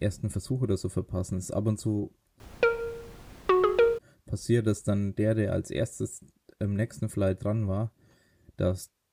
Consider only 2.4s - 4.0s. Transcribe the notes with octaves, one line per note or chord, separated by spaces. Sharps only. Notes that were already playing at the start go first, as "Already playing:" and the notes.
A#4
F#4
G#4
A#4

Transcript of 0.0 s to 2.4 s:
ersten Versuch oder so verpassen. Es ist ab und zu